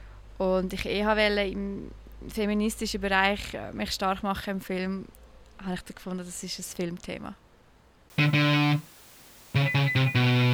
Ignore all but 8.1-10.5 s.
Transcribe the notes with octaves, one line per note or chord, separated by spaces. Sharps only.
D3
D3
C#3
C#3
C3
B2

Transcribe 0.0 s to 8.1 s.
Und ich eh wollte im feministischen Bereich mich stark machen im Film, habe ich gefunden, das ist ein Filmthema.